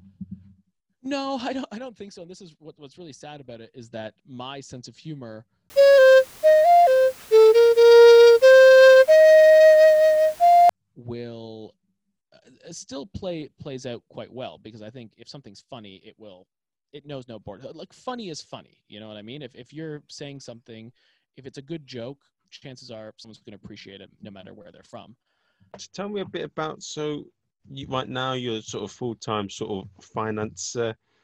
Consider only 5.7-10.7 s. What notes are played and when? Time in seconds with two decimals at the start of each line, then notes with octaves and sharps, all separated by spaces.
5.77 C#5
5.98 C5
6.44 D#5
6.65 F5
6.87 C5
7.31 A4
7.54 A#4
7.76 A#4
8.42 C5
9.08 D#5
10.40 F5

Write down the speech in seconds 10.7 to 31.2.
will uh, still play plays out quite well because I think if something's funny, it will. It knows no border. Like funny is funny. You know what I mean? If if you're saying something, if it's a good joke, chances are someone's going to appreciate it no matter where they're from. So tell me a bit about so you, right now you're sort of full time sort of financer.